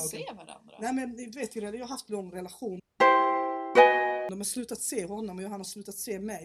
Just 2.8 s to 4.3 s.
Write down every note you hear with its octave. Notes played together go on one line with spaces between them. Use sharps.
E4 G4 C5
F#4 B4 D#5 G#5